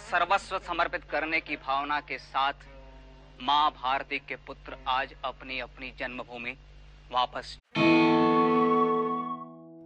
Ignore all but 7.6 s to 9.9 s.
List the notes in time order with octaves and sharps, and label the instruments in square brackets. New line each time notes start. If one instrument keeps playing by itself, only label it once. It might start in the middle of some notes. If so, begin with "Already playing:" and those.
[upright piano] E3 [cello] B3 [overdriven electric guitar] A4 D#5 [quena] C#6